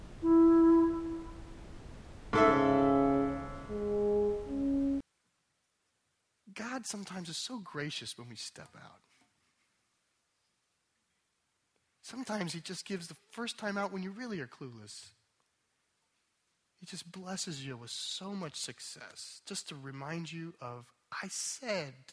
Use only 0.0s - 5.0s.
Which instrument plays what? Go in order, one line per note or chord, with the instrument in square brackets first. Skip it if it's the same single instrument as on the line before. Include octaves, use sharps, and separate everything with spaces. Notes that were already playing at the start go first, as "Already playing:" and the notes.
[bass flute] E4
[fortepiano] G#2 A4 E5 [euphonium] C#3
[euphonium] G#3
C#4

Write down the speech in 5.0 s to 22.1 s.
God sometimes is so gracious when we step out. Sometimes He just gives the first time out when you really are clueless. He just blesses you with so much success just to remind you of, I said,